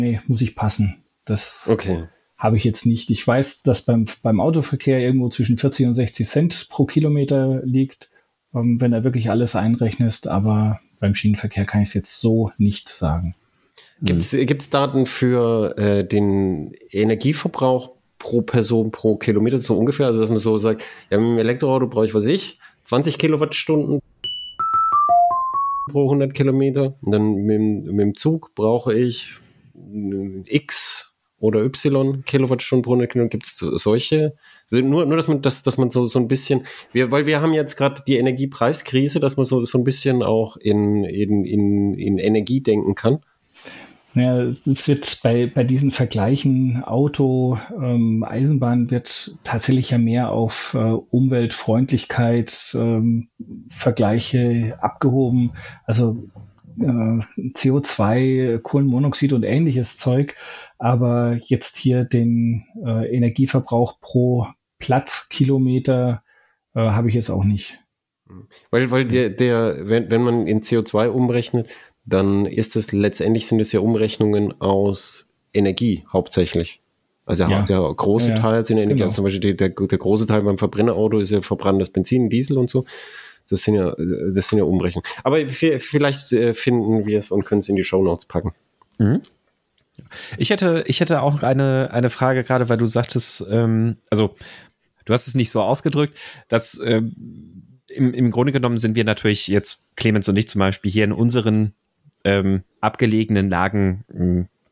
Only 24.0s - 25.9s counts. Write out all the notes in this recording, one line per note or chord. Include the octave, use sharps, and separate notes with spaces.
F#7
E6
E6
D6
F5
C6
C#6